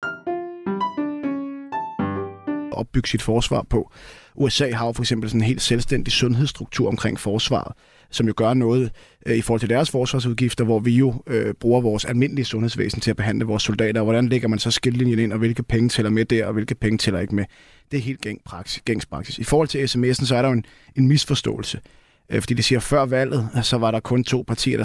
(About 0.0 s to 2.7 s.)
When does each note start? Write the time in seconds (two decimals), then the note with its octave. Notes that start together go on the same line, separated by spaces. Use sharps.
0.03 F6
0.27 F4
0.66 G3
0.80 B5
0.97 D4
1.23 C#4
1.72 A5
1.99 G2
2.16 G4
2.47 D4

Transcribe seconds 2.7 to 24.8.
at opbygge sit forsvar på. USA har jo for eksempel sådan en helt selvstændig sundhedsstruktur omkring forsvaret, som jo gør noget øh, i forhold til deres forsvarsudgifter, hvor vi jo øh, bruger vores almindelige sundhedsvæsen til at behandle vores soldater. Og hvordan lægger man så skillelinjen ind, og hvilke penge tæller med der, og hvilke penge tæller ikke med. Det er helt. Gængs praksis. I forhold til sms'en, så er der jo en, en misforståelse. Øh, fordi det siger, at før valget, øh, så var der kun to partier, der